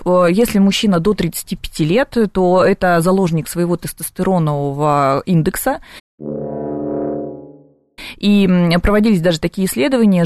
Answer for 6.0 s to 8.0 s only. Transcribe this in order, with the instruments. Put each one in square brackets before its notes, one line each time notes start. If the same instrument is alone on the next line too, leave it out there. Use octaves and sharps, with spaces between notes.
[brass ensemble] D2 C#3